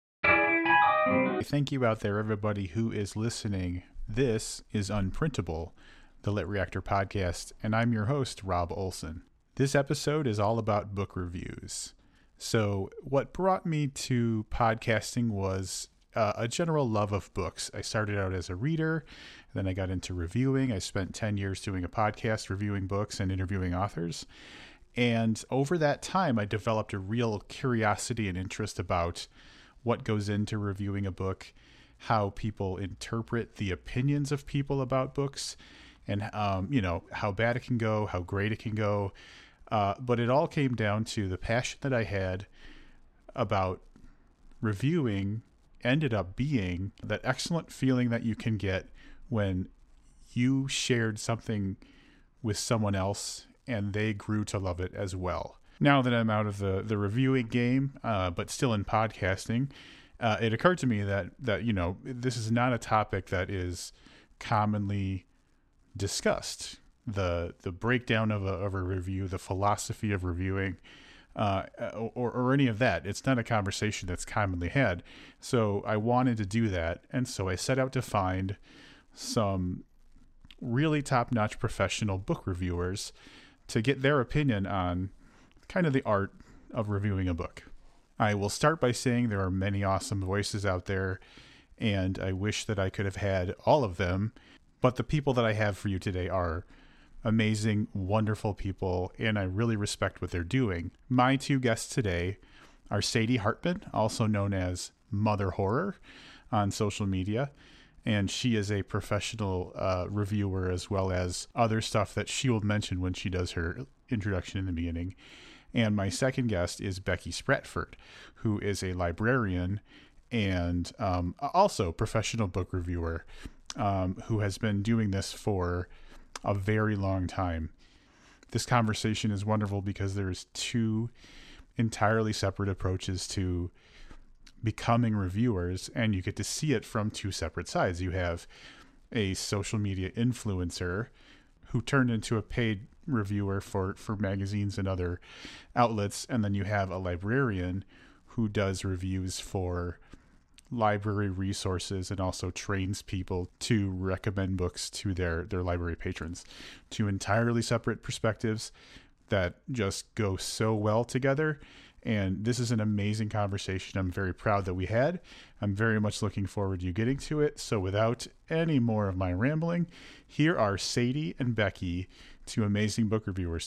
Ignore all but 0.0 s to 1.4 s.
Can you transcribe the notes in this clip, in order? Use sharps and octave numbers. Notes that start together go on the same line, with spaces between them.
E4 G#4 D5 E5
E4
G#5 B5
D#5 G5 D6 D#6
G3 A#3 C4
D#4 F#4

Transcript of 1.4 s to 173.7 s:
thank you out there, everybody who is listening. This is Unprintable the LitReactor podcast, and I'm your host, Robb Olson. This episode is all about book reviews. So, what brought me to podcasting was uh, a general love of books. I started out as a reader, then I got into reviewing. I spent 10 years doing a podcast reviewing books and interviewing authors. And over that time, I developed a real curiosity and interest about what goes into reviewing a book, how people interpret the opinions of people about books, and um, you know how bad it can go, how great it can go. Uh, but it all came down to the passion that I had about reviewing ended up being that excellent feeling that you can get when you shared something with someone else and they grew to love it as well. Now that I'm out of the, the reviewing game, uh, but still in podcasting, uh, it occurred to me that, that, you know, this is not a topic that is commonly discussed the the breakdown of a, of a review, the philosophy of reviewing, uh, or, or any of that. It's not a conversation that's commonly had. So I wanted to do that, and so I set out to find some really top notch professional book reviewers to get their opinion on kind of the art of reviewing a book. I will start by saying there are many awesome voices out there, and I wish that I could have had all of them but the people that I have for you today are amazing, wonderful people, and I really respect what they're doing. My two guests today are Sadie Hartmann, also known as Mother Horror on social media. And she is a professional uh, reviewer as well as other stuff that she will mention when she does her introduction in the beginning. And my second guest is Becky Spratford, who is a librarian and um, also professional book reviewer um, who has been doing this for a very long time. This conversation is wonderful because there's two entirely separate approaches to becoming reviewers, and you get to see it from two separate sides. You have a social media influencer who turned into a paid reviewer for, for magazines and other outlets, and then you have a librarian who does reviews for library resources and also trains people to recommend books to their their library patrons. Two entirely separate perspectives that just go so well together. And this is an amazing conversation i'm very proud that we had. I'm very much looking forward to you getting to it. So without any more of my rambling here are sadie and becky two amazing book reviewers